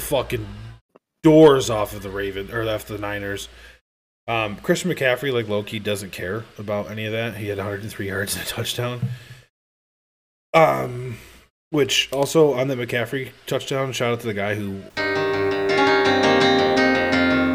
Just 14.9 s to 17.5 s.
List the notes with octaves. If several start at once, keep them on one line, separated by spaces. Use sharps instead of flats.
G2 D#4
D#3
G2
G2
D#3 F4
C#4
D#3 D#4
G2 C4
D#3 A#3
D#3 C4
F2
F2 D#4
F2
F2 F4
D#3